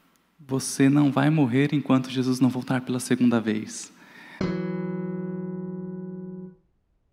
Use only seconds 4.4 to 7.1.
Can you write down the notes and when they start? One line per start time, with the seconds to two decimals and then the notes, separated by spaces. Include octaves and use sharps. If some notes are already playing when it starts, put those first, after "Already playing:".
4.41 E3 F#3